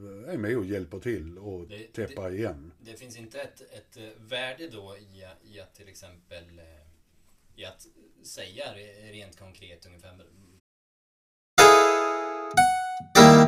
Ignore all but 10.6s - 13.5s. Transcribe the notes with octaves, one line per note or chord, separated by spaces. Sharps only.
E4 G#4 A4 B4 D#5 F5
F#5
D#3 G3 A#3 E4 G4 D5